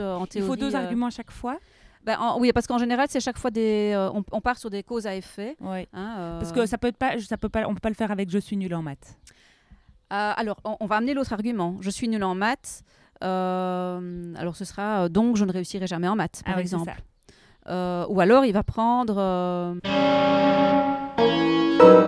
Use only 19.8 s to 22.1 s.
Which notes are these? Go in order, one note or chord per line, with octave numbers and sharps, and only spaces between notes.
E2 G3 C#4
E3 A#3 C#4
F#3 G3 D#4 A#4 B4 E6